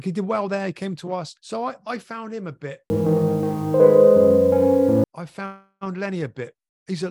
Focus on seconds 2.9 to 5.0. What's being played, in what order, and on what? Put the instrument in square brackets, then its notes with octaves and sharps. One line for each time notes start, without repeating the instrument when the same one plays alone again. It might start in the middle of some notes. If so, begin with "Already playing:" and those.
Already playing: [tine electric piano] G#2 E3 [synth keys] A#4
[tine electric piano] D#3
D#3
[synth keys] C5
[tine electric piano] G#3 [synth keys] B4
[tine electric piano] F#2
C#4
A2